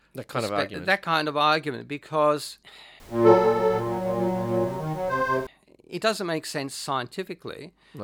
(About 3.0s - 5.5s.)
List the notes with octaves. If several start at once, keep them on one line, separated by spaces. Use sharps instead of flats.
A#2
F#3 A4
A#2
F#3
A#2
F#3
A#2
F#3
A#2
F#3
C3
D#3
F#3
C3 C5
C3